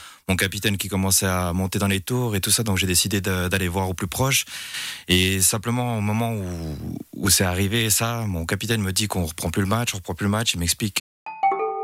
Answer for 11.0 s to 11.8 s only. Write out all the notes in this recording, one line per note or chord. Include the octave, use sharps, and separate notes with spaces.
A5
G5
G4
A4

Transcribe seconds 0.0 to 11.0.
Mon capitaine qui commençait à monter dans les tours et tout ça, donc j'ai décidé d'aller voir au plus proche. Et simplement au moment où, c'est arrivé, ça, mon capitaine me dit qu'on reprend plus le match, on reprend plus le match. Il m'explique